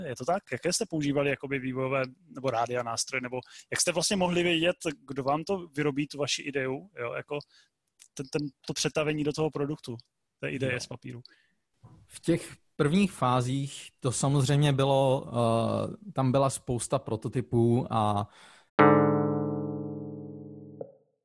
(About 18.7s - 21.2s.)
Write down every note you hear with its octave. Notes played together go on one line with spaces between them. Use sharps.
G#2 D3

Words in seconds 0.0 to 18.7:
Je to tak? Jaké jste používali jakoby vývojové nebo rádia nástroje? Nebo jak jste vlastně mohli vědět, kdo vám to vyrobí, tu vaši ideu? Jo, jako ten, ten, to přetavení do toho produktu, té ideje no. z papíru. V těch prvních fázích to samozřejmě bylo, uh, tam byla spousta prototypů a